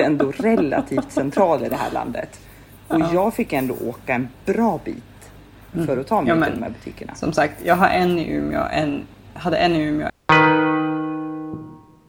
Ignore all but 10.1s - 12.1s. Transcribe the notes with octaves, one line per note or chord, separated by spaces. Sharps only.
D#3 B4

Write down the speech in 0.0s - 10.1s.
ändå relativt central i det här landet. Och jag fick ändå åka en bra bit för att ta mig Mm. Ja, till de här butikerna. Som sagt, jag har en i Umeå, en, hade en i Umeå,